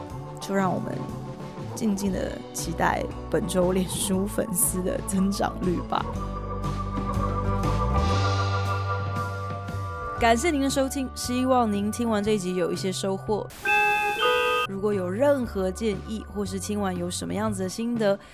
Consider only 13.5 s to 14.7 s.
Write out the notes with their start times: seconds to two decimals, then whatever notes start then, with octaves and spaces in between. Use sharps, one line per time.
13.65 G#4 G6 D#7 E7
14.19 A4 B4 D#6 F#6 G7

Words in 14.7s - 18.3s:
如果有任何建议，或是听完有什么样子的心得，